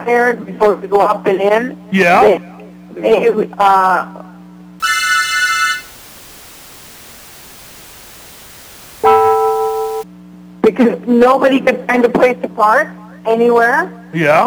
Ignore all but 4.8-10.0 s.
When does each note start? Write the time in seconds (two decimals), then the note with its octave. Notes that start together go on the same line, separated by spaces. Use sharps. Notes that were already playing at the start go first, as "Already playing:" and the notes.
4.82 E6 F#6 A6 C7
9.04 A4 G5 B5 E6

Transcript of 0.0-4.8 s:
there before we could go up and in. Yeah. They, they, uh,